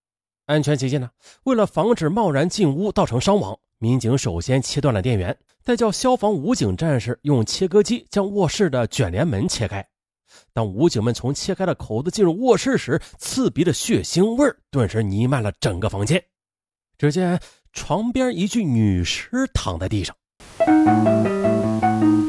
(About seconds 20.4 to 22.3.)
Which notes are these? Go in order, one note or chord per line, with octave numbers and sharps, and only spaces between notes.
E5
D#4 F#5
A2 F#5
G3 E5
G3 D#5
A2 E5
A2
A2 F#5
D#4